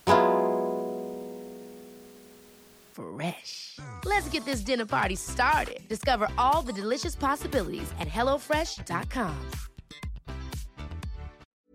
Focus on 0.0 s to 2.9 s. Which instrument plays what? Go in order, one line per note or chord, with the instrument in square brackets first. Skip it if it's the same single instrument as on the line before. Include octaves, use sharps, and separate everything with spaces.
[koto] F#3 G#3 B3 E4 F4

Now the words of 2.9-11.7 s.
Fresh. Let's get this dinner party started. Discover all the delicious possibilities at hellofresh.com.